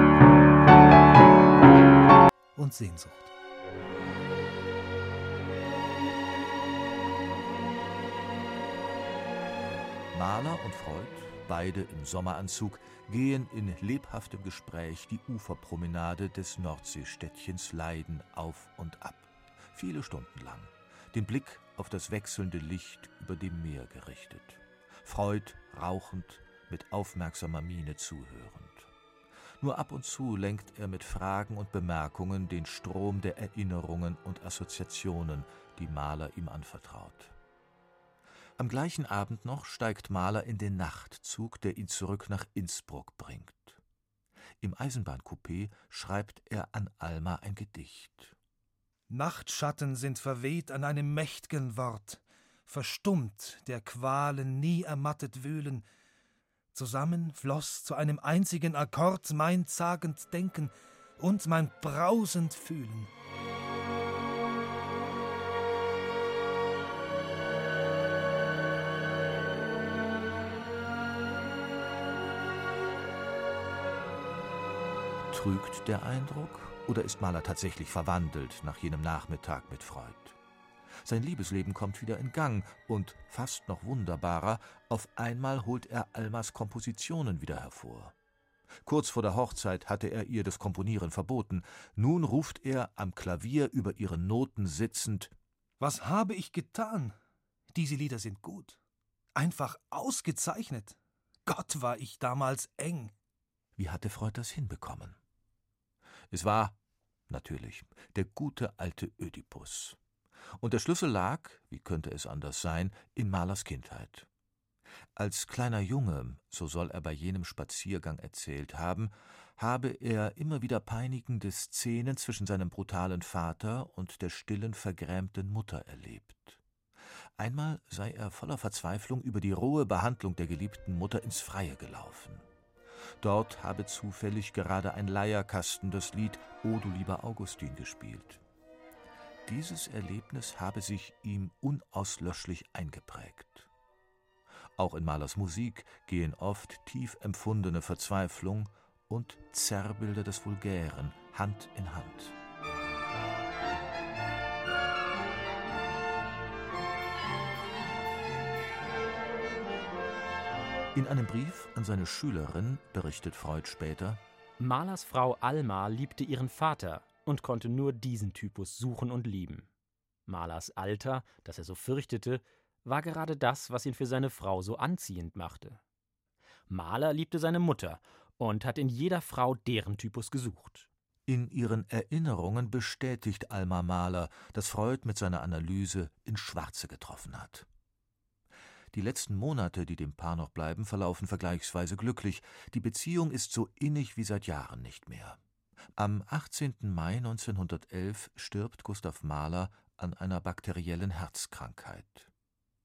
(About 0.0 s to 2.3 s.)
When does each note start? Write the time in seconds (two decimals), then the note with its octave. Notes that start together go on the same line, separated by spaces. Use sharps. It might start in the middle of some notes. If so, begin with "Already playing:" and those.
Already playing: D2 D3 F#3
0.20 D2 D3 F#3
0.67 D2 D3 F#3 F#5 A5
0.91 E5 G#5
1.15 D2 D3 F#3 G#5 B5
1.62 C#2 C#3 F#3
2.09 C#3 F#3 A5 C#6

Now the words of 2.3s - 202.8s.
und Sehnsucht. Mahler und Freud, beide im Sommeranzug, gehen in lebhaftem Gespräch die Uferpromenade des Nordseestädtchens Leiden auf und ab. Viele Stunden lang. Den Blick auf das wechselnde Licht über dem Meer gerichtet. Freud rauchend, mit aufmerksamer Miene zuhörend. Nur ab und zu lenkt er mit Fragen und Bemerkungen den Strom der Erinnerungen und Assoziationen, die Mahler ihm anvertraut. Am gleichen Abend noch steigt Mahler in den Nachtzug, der ihn zurück nach Innsbruck bringt. Im Eisenbahncoupé schreibt er an Alma ein Gedicht. Nachtschatten sind verweht an einem mächt'gen Wort, verstummt der Qualen nie ermattet wühlen. Zusammen floß zu einem einzigen Akkord mein zagend Denken und mein brausend Fühlen. Trügt der Eindruck oder ist Mahler tatsächlich verwandelt nach jenem Nachmittag mit Freud? Sein Liebesleben kommt wieder in Gang und, fast noch wunderbarer, auf einmal holt er Almas Kompositionen wieder hervor. Kurz vor der Hochzeit hatte er ihr das Komponieren verboten. Nun ruft er am Klavier über ihre Noten sitzend Was habe ich getan? Diese Lieder sind gut. Einfach ausgezeichnet. Gott war ich damals eng. Wie hatte Freud das hinbekommen? Es war, natürlich, der gute alte Ödipus. Und der Schlüssel lag, wie könnte es anders sein, in Malers Kindheit. Als kleiner Junge, so soll er bei jenem Spaziergang erzählt haben, habe er immer wieder peinigende Szenen zwischen seinem brutalen Vater und der stillen, vergrämten Mutter erlebt. Einmal sei er voller Verzweiflung über die rohe Behandlung der geliebten Mutter ins Freie gelaufen. Dort habe zufällig gerade ein Leierkasten das Lied O du lieber Augustin gespielt. Dieses Erlebnis habe sich ihm unauslöschlich eingeprägt. Auch in Malers Musik gehen oft tief empfundene Verzweiflung und Zerrbilder des Vulgären Hand in Hand. In einem Brief an seine Schülerin berichtet Freud später: Malers Frau Alma liebte ihren Vater und konnte nur diesen Typus suchen und lieben. Malers Alter, das er so fürchtete, war gerade das, was ihn für seine Frau so anziehend machte. Maler liebte seine Mutter und hat in jeder Frau deren Typus gesucht. In ihren Erinnerungen bestätigt Alma Mahler, dass Freud mit seiner Analyse ins Schwarze getroffen hat. Die letzten Monate, die dem Paar noch bleiben, verlaufen vergleichsweise glücklich. Die Beziehung ist so innig wie seit Jahren nicht mehr. Am 18. Mai 1911 stirbt Gustav Mahler an einer bakteriellen Herzkrankheit.